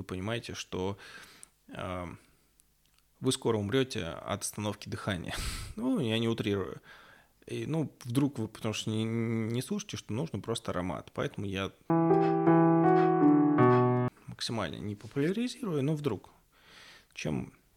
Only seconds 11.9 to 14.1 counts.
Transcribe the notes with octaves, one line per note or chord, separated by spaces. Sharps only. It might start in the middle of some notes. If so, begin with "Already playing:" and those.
Already playing: E3
G4
E3
F#4
D3
B2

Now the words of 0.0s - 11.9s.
понимаете, что вы скоро умрете от остановки дыхания. ну, я не утрирую. И, ну, вдруг вы, потому что не, не слушаете, что нужно просто аромат. Поэтому я